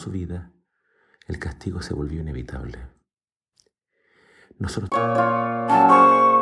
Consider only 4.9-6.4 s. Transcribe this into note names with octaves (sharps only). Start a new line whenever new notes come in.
A#2 C#5 C#6
F4 C#5
F#3 C#4 A5
G#4 C5 C#6